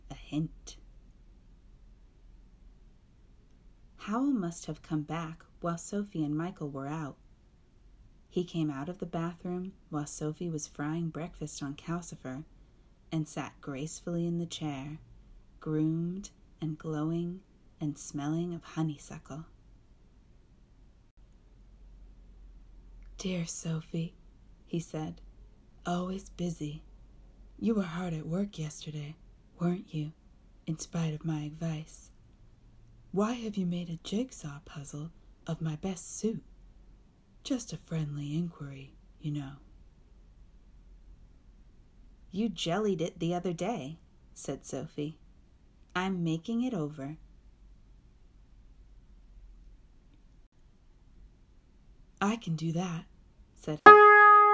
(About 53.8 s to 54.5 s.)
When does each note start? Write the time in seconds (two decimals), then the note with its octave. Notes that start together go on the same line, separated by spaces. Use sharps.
53.86 G#4